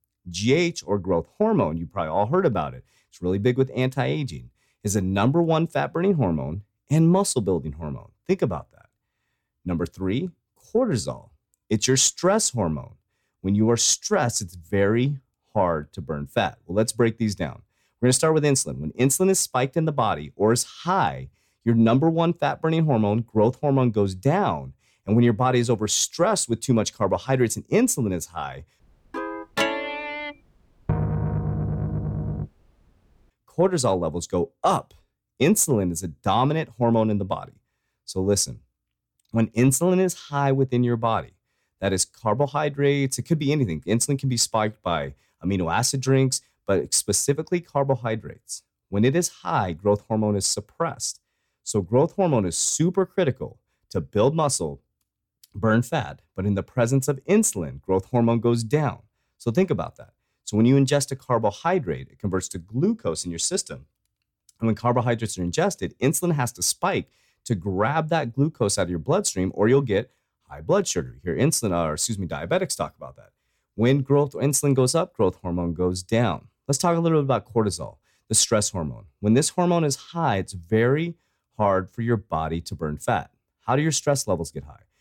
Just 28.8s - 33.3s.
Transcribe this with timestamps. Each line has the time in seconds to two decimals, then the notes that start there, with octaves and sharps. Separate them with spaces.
29.14 E4 G#4 C5
29.57 C#4 D4 E4 A4 C#5
30.89 A1 D2 G#2 D#3